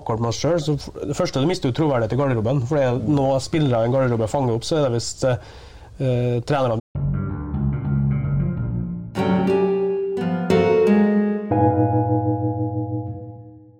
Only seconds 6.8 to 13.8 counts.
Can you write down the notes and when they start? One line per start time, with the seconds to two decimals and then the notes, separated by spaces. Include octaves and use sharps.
6.95 F#1
7.13 G2
7.28 D2
7.54 C#2
7.72 A#2
7.84 C#2
8.10 A#2
8.24 F#1
8.40 F3
8.57 A#1
9.15 D2 C3 F#3 C#4 G5
9.47 G4 G#5
10.17 F3 B3
10.50 F#4 A4 A#4 C5 F5
10.87 G#3
11.50 G2 A#2 D#4 B4 F5 G#5